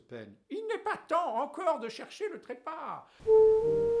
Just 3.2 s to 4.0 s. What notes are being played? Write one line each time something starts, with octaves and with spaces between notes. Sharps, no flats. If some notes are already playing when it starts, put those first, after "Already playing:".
A4
G2 D#3 G3 A#4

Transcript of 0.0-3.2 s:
peine. Il n'est pas temps encore de chercher le trépas.